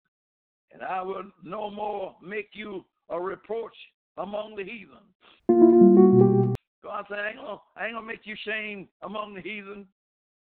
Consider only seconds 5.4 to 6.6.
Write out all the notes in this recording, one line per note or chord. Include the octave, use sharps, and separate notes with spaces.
A#3 F4
E4
F4
G3
F#4
B2
G4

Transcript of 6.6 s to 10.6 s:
God said, I ain't gonna, I ain't gonna make you shame among the heathen.